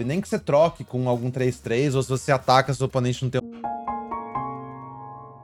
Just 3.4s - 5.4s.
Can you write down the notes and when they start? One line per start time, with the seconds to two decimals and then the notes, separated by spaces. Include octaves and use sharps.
3.41 A#3
3.64 F5 G#5
3.87 A#3 G#5 C6
4.11 A#5 C#6
4.35 C3 G#5 C6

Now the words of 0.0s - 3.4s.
Nem que você troque com algum 3-3 ou se você ataca seu oponente não tem